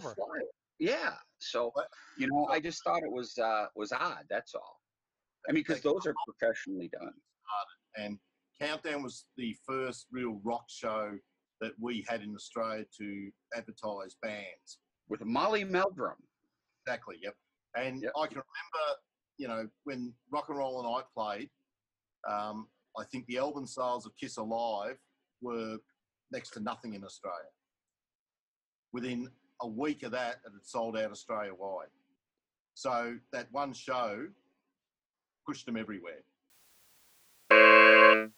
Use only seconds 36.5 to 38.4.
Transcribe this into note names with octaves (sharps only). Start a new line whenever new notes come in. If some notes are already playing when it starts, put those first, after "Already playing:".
A2 C5 C#5